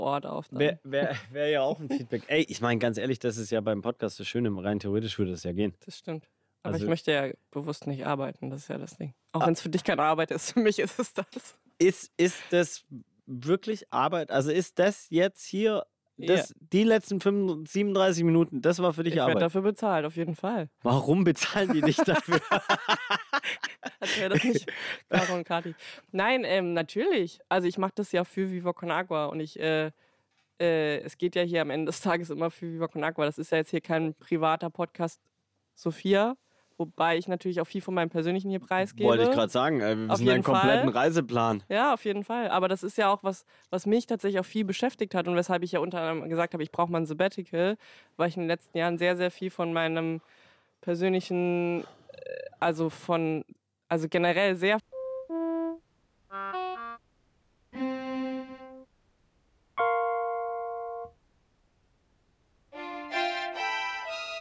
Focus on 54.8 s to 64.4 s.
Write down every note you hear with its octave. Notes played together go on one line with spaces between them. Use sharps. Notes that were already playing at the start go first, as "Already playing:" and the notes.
C5
E4
G3
F#4
A#3
C4
A#4 F5 C6 C#6
D4 F4
F4 E5 F5 G5 A6 C7
A4 G5 B5 E6 G6
E5 D#6 F6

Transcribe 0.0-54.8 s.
Ort auf. Wäre wär, wär ja auch ein Feedback. Ey, ich meine, ganz ehrlich, das ist ja beim Podcast das Schöne. Rein theoretisch würde es ja gehen. Das stimmt. Aber Also- ich möchte ja bewusst nicht arbeiten, das ist ja das Ding. Auch wenn es für dich keine Arbeit ist, für mich ist es das. Ist, ist das wirklich Arbeit? Also ist das jetzt hier, das, die letzten 35, 37 Minuten, das war für dich Ich werde Arbeit? dafür bezahlt, auf jeden Fall. Warum bezahlen die dich dafür? Als wäre das nicht Caro und Kati. Nein, ähm, natürlich. Also ich mache das ja für Viva Con Agua und ich, äh, äh, es geht ja hier am Ende des Tages immer für Viva Con Agua. Das ist ja jetzt hier kein privater Podcast Sophia, Wobei ich natürlich auch viel von meinem persönlichen hier preisgebe. Wollte ich gerade sagen, äh, wir müssen einen kompletten Fall. Reiseplan. Ja, auf jeden Fall. Aber das ist ja auch was, was mich tatsächlich auch viel beschäftigt hat und weshalb ich ja unter anderem gesagt habe, ich brauche mal ein Sabbatical, weil ich in den letzten Jahren sehr, sehr viel von meinem persönlichen, äh, also von, also generell sehr